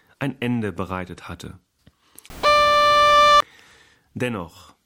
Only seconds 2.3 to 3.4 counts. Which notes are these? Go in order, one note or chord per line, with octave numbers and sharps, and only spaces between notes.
D5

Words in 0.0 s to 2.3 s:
ein Ende bereitet hatte.